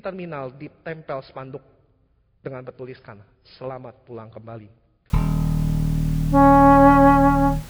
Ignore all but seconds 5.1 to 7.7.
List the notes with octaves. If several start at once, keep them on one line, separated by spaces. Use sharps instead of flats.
D#1
C#4